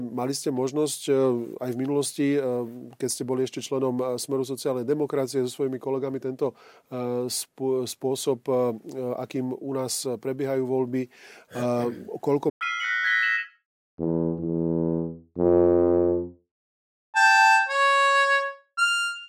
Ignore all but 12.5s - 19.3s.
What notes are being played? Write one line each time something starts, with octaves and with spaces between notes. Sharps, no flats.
E6 F6 B6 C7 D#7
F#6 A#6 B6 C#7 F#7
F#6 G#6 A#6 B6 G7
A#6 E7 F#7
E2
E2
F2
G5 A5
C#5
F6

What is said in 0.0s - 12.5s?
mali ste možnosť e, aj v minulosti, e, keď ste boli ešte členom Smeru sociálnej demokracie so svojimi kolegami, tento spôsob, akým u nás prebiehajú voľby, koľko